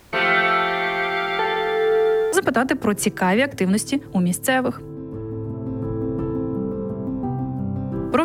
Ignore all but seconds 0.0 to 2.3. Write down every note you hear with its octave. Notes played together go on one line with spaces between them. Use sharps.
F3 A3 G4 F5 C#7
A4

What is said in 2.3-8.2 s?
запитати про цікаві активності у місцевих. Про